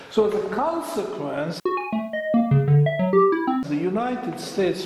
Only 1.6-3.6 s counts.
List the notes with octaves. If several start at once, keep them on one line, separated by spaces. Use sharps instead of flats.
F#4
G#5
A3
D#5
A#3
C#3
D3
E5
F#3
G4
E4
C4